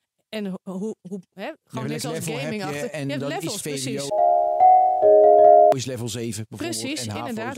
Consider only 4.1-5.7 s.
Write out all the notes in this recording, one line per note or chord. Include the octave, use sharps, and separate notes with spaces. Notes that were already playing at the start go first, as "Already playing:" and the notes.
Already playing: F4 G#4 C#5 D#5 G#5
F5
F#5
D#4 G#4 C#5 D#5
F5
D#5
F5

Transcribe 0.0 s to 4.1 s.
en hoe, hoe hè, gewoon net als gaming achter. En dan levels, is VWO precies.